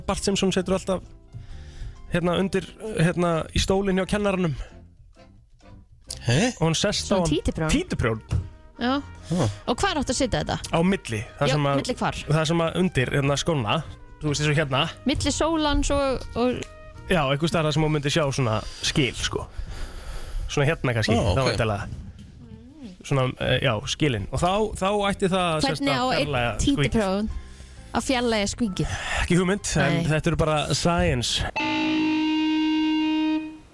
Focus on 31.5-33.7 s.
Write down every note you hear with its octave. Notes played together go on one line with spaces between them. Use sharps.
D#4 A5